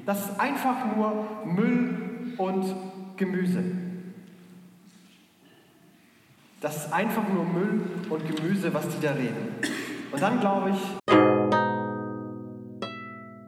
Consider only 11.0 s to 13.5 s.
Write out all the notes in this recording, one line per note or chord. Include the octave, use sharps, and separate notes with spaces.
G#2 B2 G#4 D#5
D#4
E5